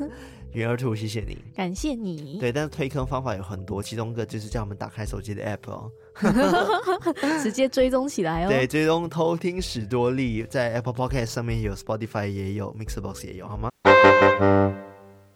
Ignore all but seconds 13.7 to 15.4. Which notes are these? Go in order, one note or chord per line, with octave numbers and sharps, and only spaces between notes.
G2 C5
G2
G2
G2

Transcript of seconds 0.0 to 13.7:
云儿兔，谢谢你，感谢你。对，但是推坑方法有很多，其中一个就是叫我们打开手机的 app 哦，直接追踪起来哦。对，追踪偷听史多利，在 Apple Podcast 上面有，Spotify 也有，Mixbox 也有，好吗？